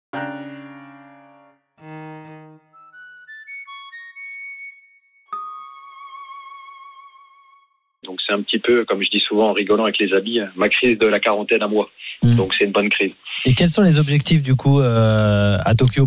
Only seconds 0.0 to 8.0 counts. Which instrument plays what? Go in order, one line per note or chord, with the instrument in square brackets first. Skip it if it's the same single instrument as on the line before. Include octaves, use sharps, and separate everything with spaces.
[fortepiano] C#3 D4 G5 A#5 F#6
[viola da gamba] D#3
[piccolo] E6
F#6
A6
C#7
C#6
A#6
C#7
[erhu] C#6 [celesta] D#6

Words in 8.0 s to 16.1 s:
Donc, c'est un petit peu, comme je dis souvent en rigolant avec les amis, euh, ma crise de la quarantaine à moi. Mm. Donc, c'est une bonne crise. Et quels sont les objectifs du coup euh, à Tokyo?